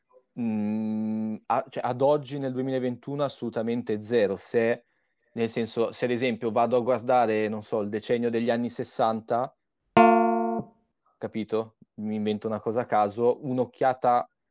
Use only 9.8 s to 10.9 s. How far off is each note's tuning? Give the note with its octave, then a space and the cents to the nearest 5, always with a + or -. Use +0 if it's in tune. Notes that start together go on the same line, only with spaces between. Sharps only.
A#3 -45 F4 +20